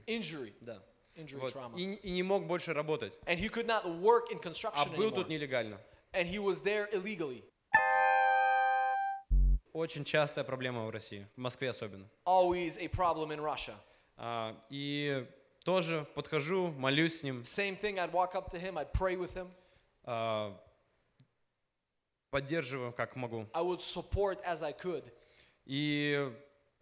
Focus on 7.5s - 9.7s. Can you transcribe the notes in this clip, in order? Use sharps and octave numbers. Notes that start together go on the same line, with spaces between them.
C5 D#5 G5 A5
F#1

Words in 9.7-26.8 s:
Очень частая проблема в России, в Москве особенно. Always a problem in Russia. А, и тоже подхожу, молюсь с ним, Same thing, I'd walk up to him, I'd pray with him. а, поддерживаю, как могу. I would support as I could. И